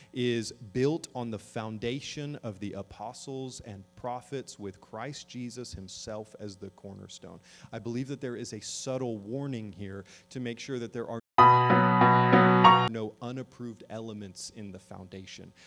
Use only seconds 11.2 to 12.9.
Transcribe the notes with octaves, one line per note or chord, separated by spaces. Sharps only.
B2 B5 D#6
F#3 B3
B2
F#3 B3
B2 A#5 C#6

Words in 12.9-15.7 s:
no unapproved elements in the foundation.